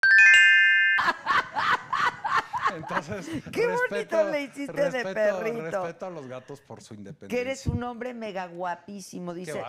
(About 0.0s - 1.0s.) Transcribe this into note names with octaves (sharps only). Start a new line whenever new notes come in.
G6
A6
D#7
C7
F7